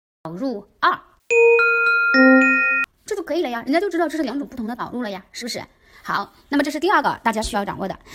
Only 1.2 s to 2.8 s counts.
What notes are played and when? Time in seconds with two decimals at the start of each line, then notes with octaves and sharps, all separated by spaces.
1.31 A#4 D#7
1.59 F6
1.86 F6
2.14 C4 A#6
2.42 D#7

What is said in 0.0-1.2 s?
导入二，